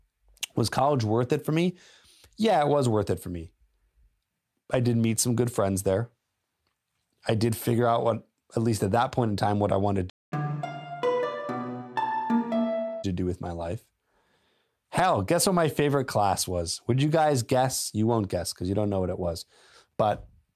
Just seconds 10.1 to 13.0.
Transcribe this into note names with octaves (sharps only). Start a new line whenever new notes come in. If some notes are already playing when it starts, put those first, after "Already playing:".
D3
F5
B4
D5
B2
A5
A#3
E5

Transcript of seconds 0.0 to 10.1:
Was college worth it for me? yeah, it was worth it for me. I did meet some good friends there. I did figure out what, at least at that point in time, what I wanted